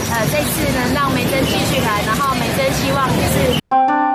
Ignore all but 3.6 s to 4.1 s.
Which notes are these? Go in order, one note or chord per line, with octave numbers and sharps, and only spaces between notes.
C4
D4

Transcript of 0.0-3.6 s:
呃，这次能让梅珍继续来，然后梅希望就是